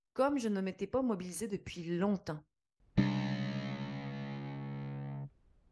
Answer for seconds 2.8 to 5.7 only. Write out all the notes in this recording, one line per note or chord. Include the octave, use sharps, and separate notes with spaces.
C#2 C3 G3 D4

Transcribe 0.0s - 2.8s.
comme je ne m'étais pas mobilisée depuis longtemps